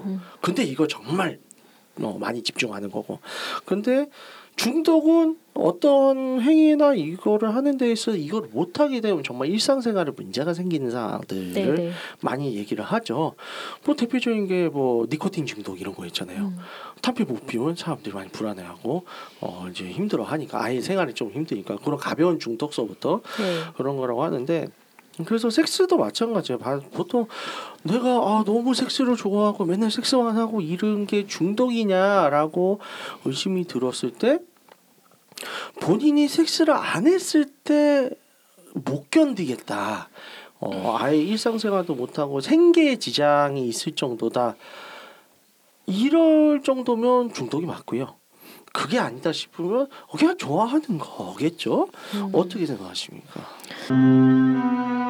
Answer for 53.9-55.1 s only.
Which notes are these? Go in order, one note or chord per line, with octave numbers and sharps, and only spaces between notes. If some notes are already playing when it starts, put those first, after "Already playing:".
Already playing: C3 C4
B3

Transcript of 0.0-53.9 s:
음. 근데 이거 정말 어, 많이 집중하는 거고 근데 중독은 어떤 행위나 이거를 하는 데 있어서 이걸 못하게 되면 정말 일상생활에 문제가 생기는 상황들을 네, 네. 많이 얘기를 하죠. 뭐 대표적인 게뭐 니코틴 중독 이런 거 있잖아요. 음. 탄피 못 피우면 사람들이 많이 불안해하고 어 이제 힘들어 하니까 아예 생활이 좀 힘드니까 그런 가벼운 중독서부터 네. 그런 거라고 하는데 그래서 섹스도 마찬가지예요. 바- 보통 내가 아 너무 섹스를 좋아하고 맨날 섹스만 하고 이런 게 중독이냐라고 의심이 들었을 때 본인이 섹스를 안 했을 때못 견디겠다. 어, 아예 일상생활도 못하고 생계에 지장이 있을 정도다. 이럴 정도면 중독이 맞고요. 그게 아니다 싶으면 어, 그냥 좋아하는 거겠죠. 음. 어떻게 생각하십니까?